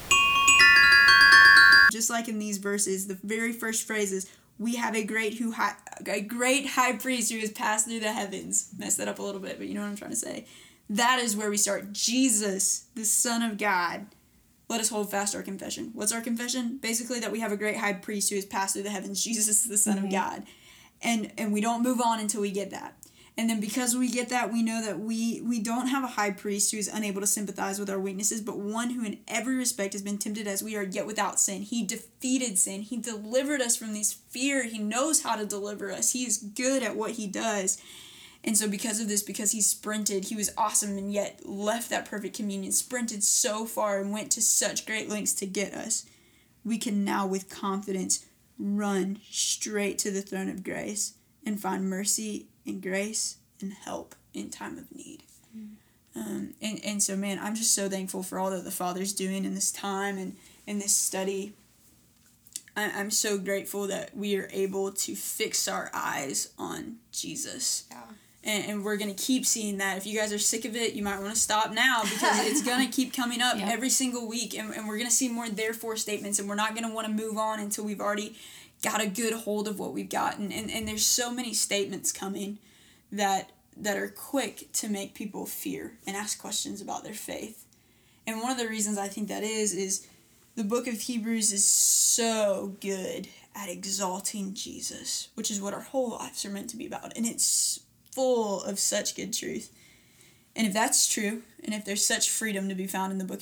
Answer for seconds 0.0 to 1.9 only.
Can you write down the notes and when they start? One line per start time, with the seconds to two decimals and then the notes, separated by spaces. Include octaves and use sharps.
0.11 C#6 D#7 F7
0.35 C#6
0.48 D#7 F7
0.59 F6 A6 B6
0.76 G#6
0.83 F6
0.92 G#6
1.08 C#6 G6
1.21 G#6
1.32 C#6 G6 A6
1.45 G#6
1.57 F6 G6
1.72 G#6